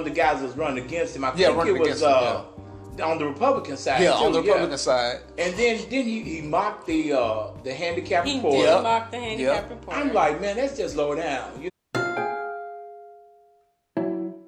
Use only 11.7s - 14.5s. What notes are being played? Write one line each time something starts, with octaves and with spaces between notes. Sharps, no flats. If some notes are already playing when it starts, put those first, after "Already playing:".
B1 F4 F5
G#4 G5
F#3 E4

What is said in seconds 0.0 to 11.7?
the guys that was running against him. I Yeah, think running it was against him, uh, on the Republican side. yeah too, on the Republican side. And then then he, he mocked the uh, the handicap He report. did mock the handicap Yep. reporter. I'm like, man, that's just low down. You